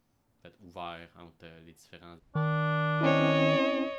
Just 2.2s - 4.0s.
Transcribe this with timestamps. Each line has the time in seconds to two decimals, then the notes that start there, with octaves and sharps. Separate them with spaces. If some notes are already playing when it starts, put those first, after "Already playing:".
2.35 D#3 D4
3.01 C4 C#4 E4 C#5 D#5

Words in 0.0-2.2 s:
ouvert entre les différents